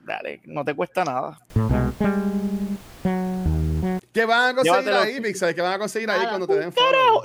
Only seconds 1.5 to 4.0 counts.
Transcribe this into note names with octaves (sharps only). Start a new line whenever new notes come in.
A2
C2 B2 G#3
G3 G#3
F#3
D#2
F#3